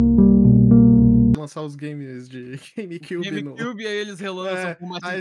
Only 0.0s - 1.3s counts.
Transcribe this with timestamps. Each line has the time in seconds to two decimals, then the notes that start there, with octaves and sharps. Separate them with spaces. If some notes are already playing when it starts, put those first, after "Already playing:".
Already playing: C2 A#3
0.18 G3
0.45 B2
0.71 A#3
0.97 C2